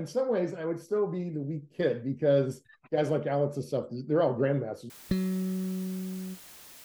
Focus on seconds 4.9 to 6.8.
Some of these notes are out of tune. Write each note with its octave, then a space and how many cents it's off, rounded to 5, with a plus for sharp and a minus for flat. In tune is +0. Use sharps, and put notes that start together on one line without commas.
F#3 +15